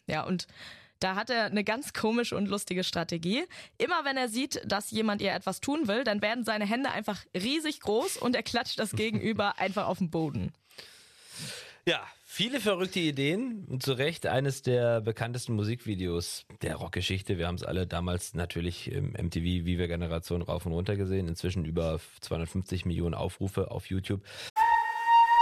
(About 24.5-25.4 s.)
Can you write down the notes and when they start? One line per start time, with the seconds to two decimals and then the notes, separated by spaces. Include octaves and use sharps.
24.57 A5
24.61 A#5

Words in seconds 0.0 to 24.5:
Ja, und da hat er eine ganz komische und lustige Strategie. Immer wenn er sieht, dass jemand ihr etwas tun will, dann werden seine Hände einfach riesig groß und er klatscht das Gegenüber einfach auf den Boden. Ja, Viele verrückte Ideen und zu Recht eines der bekanntesten Musikvideos der Rockgeschichte. Wir haben es alle damals natürlich im MTV Viva Generation rauf und runter gesehen. Inzwischen über 250 Millionen Aufrufe auf YouTube.